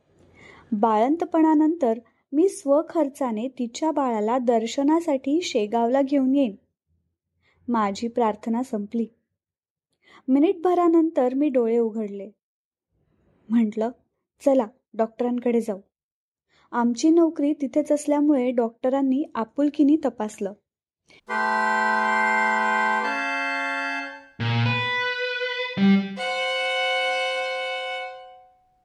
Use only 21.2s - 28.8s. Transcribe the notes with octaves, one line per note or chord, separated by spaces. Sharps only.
A3 G4 B4 C6
C#4 F5 A5 G6
A#2
B4
G3
C5 F#5